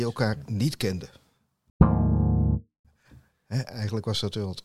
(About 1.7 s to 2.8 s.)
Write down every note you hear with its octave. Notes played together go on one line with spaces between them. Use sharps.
D2 G#2 F3 A#3